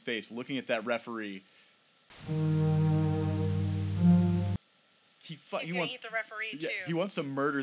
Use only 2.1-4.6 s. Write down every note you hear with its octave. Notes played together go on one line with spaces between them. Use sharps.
G2 D#3
F3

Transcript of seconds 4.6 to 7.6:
He fu- He's he wants eat the referee yeah, too. he wants to murder